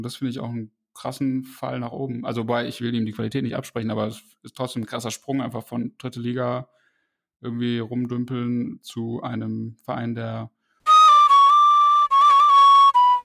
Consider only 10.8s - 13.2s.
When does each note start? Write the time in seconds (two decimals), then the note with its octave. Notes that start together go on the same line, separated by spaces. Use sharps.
10.88 D#6
11.08 D6
11.29 C#6
11.50 D6
12.11 C#6
12.22 D6
12.30 C#6
12.40 D6
12.50 C#6
12.95 B5